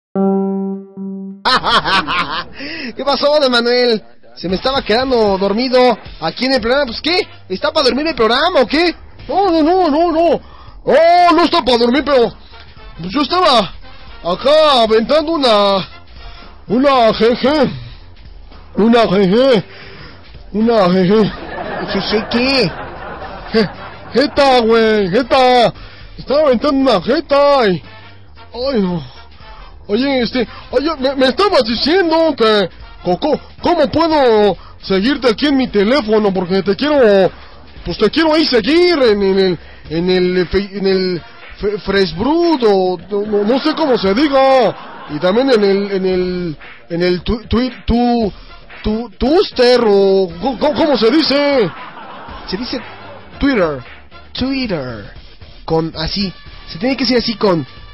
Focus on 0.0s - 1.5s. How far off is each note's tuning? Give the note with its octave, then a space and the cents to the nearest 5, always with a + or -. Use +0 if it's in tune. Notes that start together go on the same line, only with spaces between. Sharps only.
G3 -15
G3 -20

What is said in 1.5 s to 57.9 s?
¿Qué pasó, don Manuel? Se me estaba quedando dormido aquí en el programa. Pues, ¿qué? ¿Está para dormir el programa o qué? No, no, no, no, no. Oh, no está para dormir, pero... Pues yo estaba acá aventando una... Una GG. Una GG. Una GG. ¿GG qué? Jeta, güey, jeta. Estaba aventando una jeta y... Ay, no. Oye, este... Oye, me, me estabas diciendo que... Coco, ¿cómo puedo seguirte aquí en mi teléfono? Porque te quiero... Pues te quiero ahí seguir en, en el... En el... En el... fe- Fresbrud o... No, no- sé cómo se diga. Y también en el... En el... En el... Tu... Tu... tu tu, Tuster o... ¿cómo, ¿Cómo se dice? Se dice Twitter. Twitter. Con así. Se tiene que decir así con.